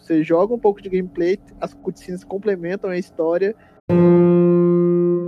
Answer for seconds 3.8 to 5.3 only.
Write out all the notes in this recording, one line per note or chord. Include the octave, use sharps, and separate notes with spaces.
F3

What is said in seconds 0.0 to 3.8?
Você joga um pouco de gameplay, as cutscenes complementam a história,